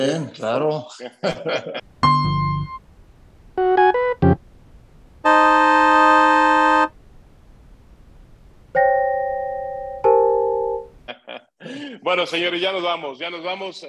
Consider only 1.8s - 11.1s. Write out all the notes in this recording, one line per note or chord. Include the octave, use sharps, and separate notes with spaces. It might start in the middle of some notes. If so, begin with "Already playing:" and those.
D3 B3 C6
G1 D3 F3
F#4
F#4 G#5
B4
F2 C#3 G4
D#4 C5 D#5 A5
C5 C#5 G5 A#6
G4 A#4 C5 G#5 A5